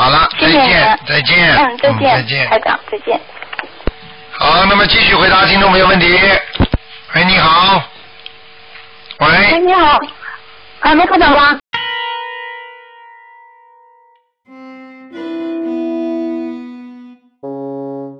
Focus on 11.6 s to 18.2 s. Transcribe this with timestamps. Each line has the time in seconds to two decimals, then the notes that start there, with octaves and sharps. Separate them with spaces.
11.74 A#4 B4
14.49 C4
15.13 C4 D4 E4 B4
15.64 B3
17.43 C#3